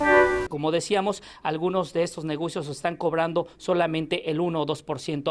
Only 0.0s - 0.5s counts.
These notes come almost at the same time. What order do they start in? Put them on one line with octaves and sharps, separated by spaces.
D4 G4 D5 F#4 B4